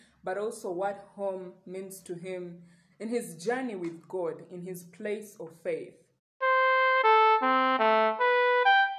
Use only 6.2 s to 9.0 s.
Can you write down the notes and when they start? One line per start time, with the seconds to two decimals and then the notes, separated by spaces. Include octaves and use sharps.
6.42 C5
7.03 A4
7.42 C4
7.79 A3
8.20 B4
8.65 G5